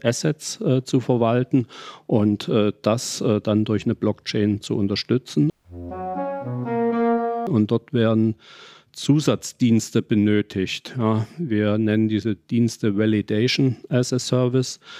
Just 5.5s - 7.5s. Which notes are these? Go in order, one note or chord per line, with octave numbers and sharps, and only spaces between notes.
F2
F#3
C#4
B2
A#3
A#3
A#3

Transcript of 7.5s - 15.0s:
Und dort werden Zusatzdienste benötigt. Ja, wir nennen diese Dienste Validation as a Service